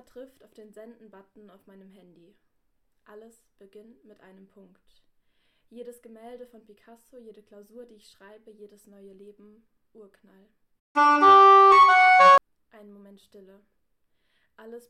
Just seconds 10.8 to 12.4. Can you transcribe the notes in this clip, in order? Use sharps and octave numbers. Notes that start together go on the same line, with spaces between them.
D4
G4
C#6
F#5
C#5